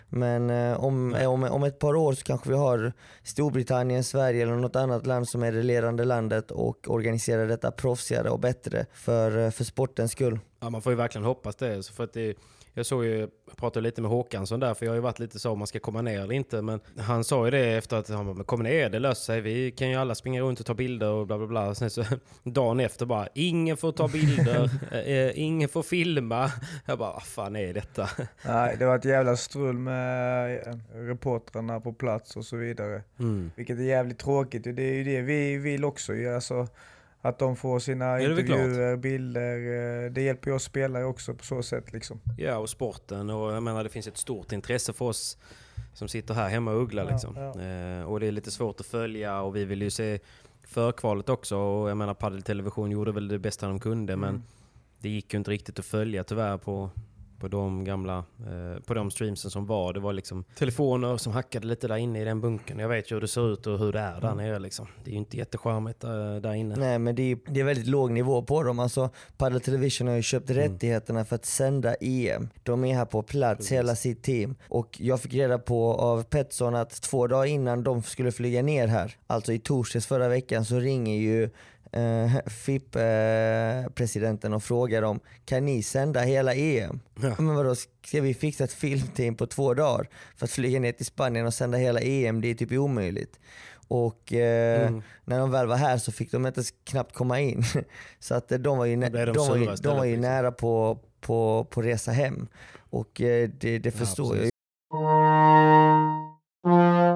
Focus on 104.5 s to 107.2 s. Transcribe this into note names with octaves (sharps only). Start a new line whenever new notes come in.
D#3 A#5
F3